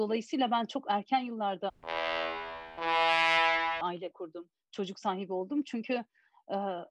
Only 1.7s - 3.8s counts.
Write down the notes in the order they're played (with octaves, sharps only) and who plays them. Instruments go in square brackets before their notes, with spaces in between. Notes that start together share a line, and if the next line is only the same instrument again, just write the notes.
[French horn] E2
E3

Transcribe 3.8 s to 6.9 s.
aile kurdum. Çocuk sahibi oldum. Çünkü e,